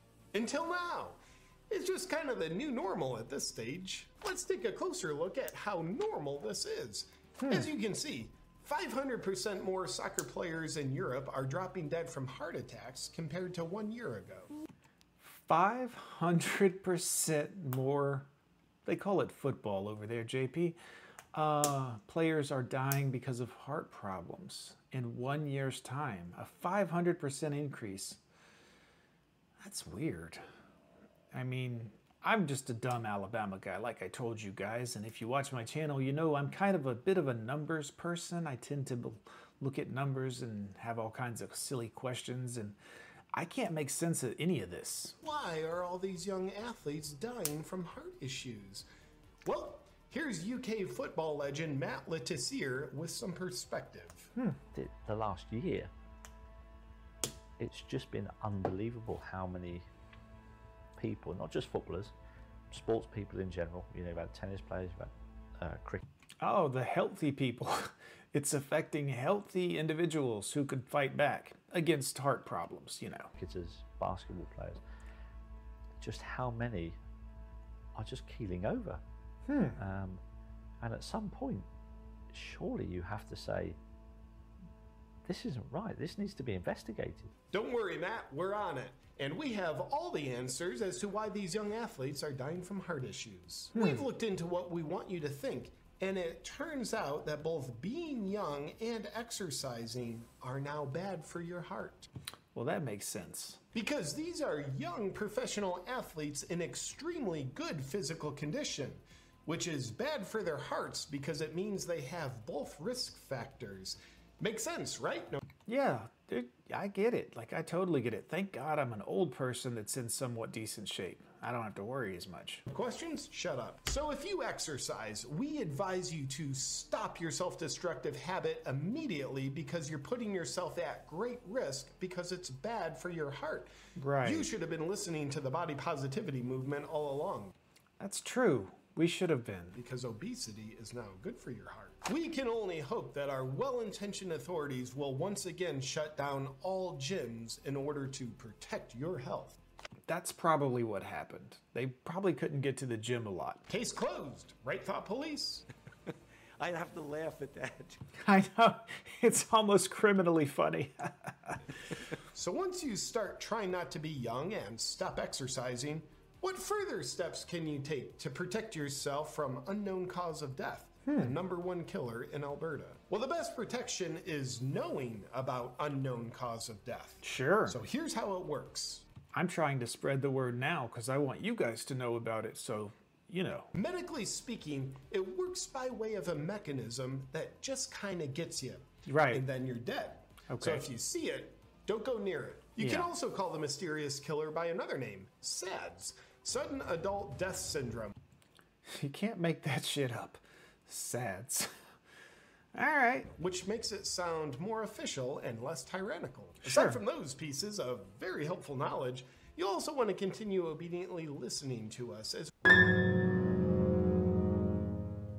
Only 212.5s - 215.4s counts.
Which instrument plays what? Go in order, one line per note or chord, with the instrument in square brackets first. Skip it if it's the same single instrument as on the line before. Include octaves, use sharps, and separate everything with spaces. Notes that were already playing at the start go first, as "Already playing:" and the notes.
[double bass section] F1 G#2 [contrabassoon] F#3 [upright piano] G#6 A6